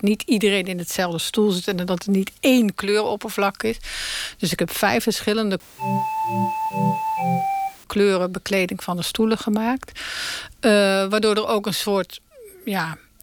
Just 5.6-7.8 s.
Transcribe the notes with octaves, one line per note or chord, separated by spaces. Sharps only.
C3 G3 A5
A#2 G3
C3 E3 G3 A5
C3 F3 G5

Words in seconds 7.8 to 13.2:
kleuren bekleding van de stoelen gemaakt. Uh, waardoor er ook een soort ja,